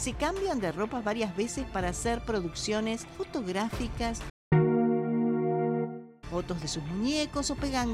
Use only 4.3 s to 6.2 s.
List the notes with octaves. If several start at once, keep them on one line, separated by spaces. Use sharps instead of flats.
D#3 A#3 F#4 A#4 F5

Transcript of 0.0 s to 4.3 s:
se cambian de ropa varias veces para hacer producciones fotográficas,